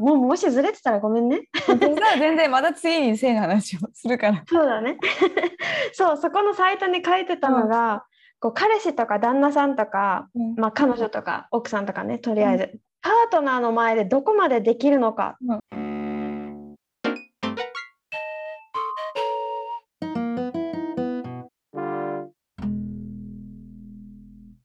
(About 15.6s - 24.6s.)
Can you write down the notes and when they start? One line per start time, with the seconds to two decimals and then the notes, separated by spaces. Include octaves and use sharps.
15.70 D2
17.04 A#3 C4 D4 D#4 F#4 A#4
17.16 D#7
17.43 G2 A3 C4 A#5 C6 D6
17.57 A#4 B4 F#5 A#5
17.75 C#6 F6 B6 C7
18.12 D#5 A5 E7
18.74 A4 C6 C#6 D#6
18.97 D#5
19.15 A4 B4 C#5 A#5
20.02 D#4
20.15 A#3
20.37 B3
20.54 E4
20.73 D#4
20.97 B3
21.24 B2
21.74 D3 G3 F4
22.58 E1 G#3